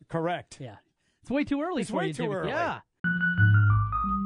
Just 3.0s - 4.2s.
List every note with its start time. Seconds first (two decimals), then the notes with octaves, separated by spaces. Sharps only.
3.04 F3 F#6
3.21 F#6
3.38 G#2 F#6
3.54 F6
3.70 A1 D6
3.92 D#6
4.04 G3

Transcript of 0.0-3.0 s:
Correct. Yeah. It's way too early It's way you, too Jimmy. early. Yeah.